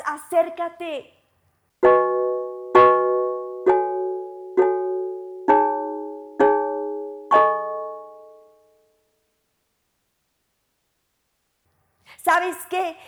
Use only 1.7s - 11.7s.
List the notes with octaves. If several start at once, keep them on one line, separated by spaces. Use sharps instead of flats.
F#4 B4 D#5 G#5 C#6
F#4 B4 D#5 G#5 C#6
F#4 A4 C#5 G#5
F#4 A4 C#5 G#5
D#4 G#4 C#5 G#5
D#4 G#4 C#5 G#5
A4 D#5 G#5 C#6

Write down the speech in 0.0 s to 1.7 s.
Acércate.